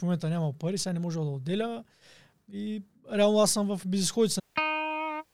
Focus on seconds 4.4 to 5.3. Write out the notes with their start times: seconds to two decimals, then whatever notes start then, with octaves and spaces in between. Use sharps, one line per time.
4.57 D#4